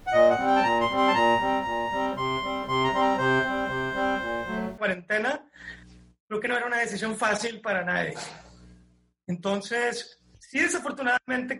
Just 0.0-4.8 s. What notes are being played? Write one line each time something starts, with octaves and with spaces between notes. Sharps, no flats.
F#5
A#2 D#5
F#5
G3 C4
G5
A5
A#2 A#5
C6
G3 C4
C6
A5
A#2 A#5
G3 C4
A#2
G3 C4
C3 C6
G3 C4
C3 C6
A#5
G3 C4 C6
A#5
C3 C5
G3 C4
C3
G3 C4
A#2
F#3 A3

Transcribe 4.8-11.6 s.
cuarentena, creo que no era una decisión fácil para nadie. Entonces, sí, desafortunadamente